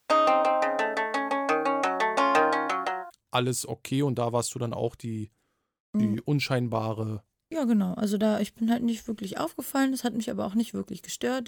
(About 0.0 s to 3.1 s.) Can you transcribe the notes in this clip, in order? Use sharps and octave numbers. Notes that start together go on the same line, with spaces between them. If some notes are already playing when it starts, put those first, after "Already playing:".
C#3 D#4
C4
C4
C#3
A3
A3
C#4
C#4
D#3
C#4
F#3
A3
C#4 F4
D#3
C#4
F#3
F#3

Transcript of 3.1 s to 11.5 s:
alles okay und da warst du dann auch die, die Mhm. unscheinbare. Ja, genau. Also da, ich bin halt nicht wirklich aufgefallen. Das hat mich aber auch nicht wirklich gestört.